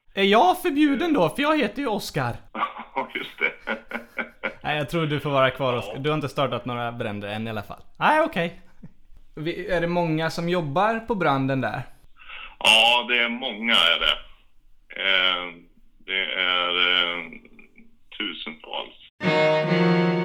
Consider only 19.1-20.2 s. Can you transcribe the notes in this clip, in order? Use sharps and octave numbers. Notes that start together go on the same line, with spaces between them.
D#3 F#3 D#4
D#3 F3 F#3